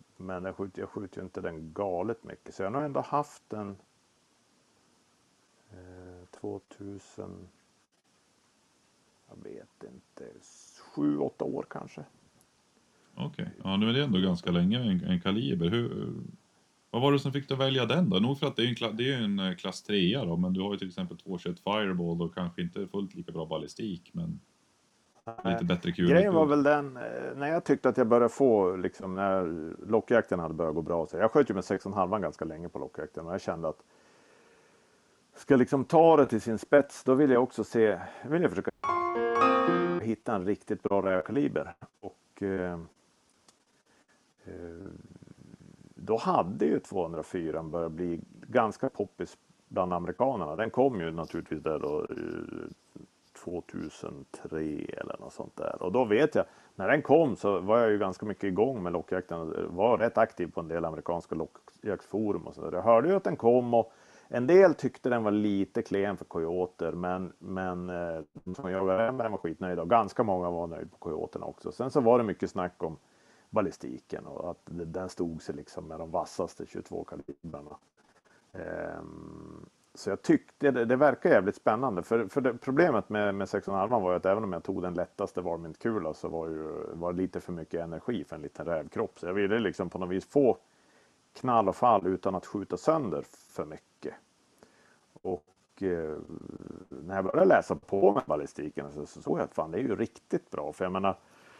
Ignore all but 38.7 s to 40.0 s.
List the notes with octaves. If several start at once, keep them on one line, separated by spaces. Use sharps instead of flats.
C#6
F4 C6
A#3
C#6
C4 D#6
F3